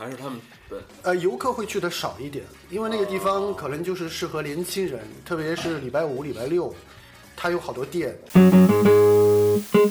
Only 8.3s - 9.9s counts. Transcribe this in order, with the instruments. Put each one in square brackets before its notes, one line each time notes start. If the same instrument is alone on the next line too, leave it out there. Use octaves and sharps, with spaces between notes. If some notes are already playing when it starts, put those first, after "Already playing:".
[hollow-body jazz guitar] F#2 F#3
F#2 F#3
G#2 G#3
G#2 G#3
G#3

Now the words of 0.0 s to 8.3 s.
还是他们对？呃，游客会去的少一点，因为那个地方可能就是适合年轻人，特别是礼拜五、礼拜六，它有好多店。